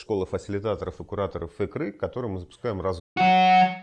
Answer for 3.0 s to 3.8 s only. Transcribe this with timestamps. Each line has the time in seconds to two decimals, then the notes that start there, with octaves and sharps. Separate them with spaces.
3.17 F#3 F#4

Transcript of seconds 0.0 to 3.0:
школа фасилитаторов и кураторов икры, которую мы запускаем раз